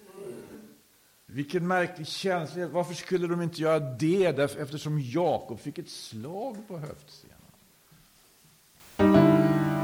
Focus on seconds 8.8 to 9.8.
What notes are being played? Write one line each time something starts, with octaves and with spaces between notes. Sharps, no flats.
G3 D#4
D3 E4